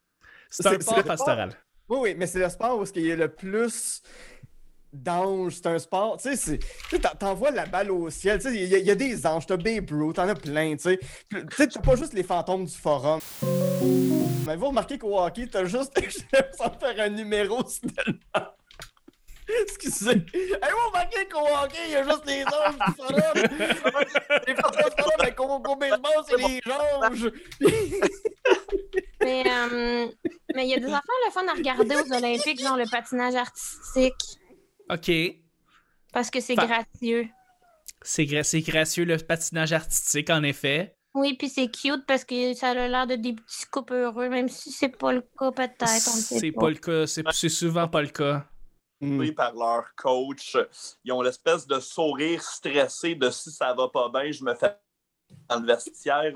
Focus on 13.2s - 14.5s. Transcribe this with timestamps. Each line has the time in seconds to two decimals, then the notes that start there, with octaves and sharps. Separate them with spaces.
13.42 C#3 F#3 A#3 C5
13.61 C#5
13.81 C#3 F#3 C4 F#4
14.11 D#4
14.20 C3 D#3 A#3 F4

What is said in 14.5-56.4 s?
Mais vous remarquez qu'au hockey, t'as juste. sans faire un numéro. Excusez. Hey, vous remarquez qu'au hockey, il y a juste les anges du forum. les fantômes du forum, mais qu'au baseball, c'est les anges. Mais euh, mais il y a des affaires le fun à regarder aux Olympiques, genre le patinage artistique, OK. Parce que c'est gracieux. C'est gra- c'est gracieux, le patinage artistique, en effet. Oui, puis c'est cute parce que ça a l'air de des petits couples heureux, même si c'est pas le cas peut-être, on le sait C'est pas. pas le cas. C'est c'est souvent pas le cas. pris par leur coach. Ils ont l'espèce de sourire stressé de si ça va pas bien, je me fais dans le vestiaire.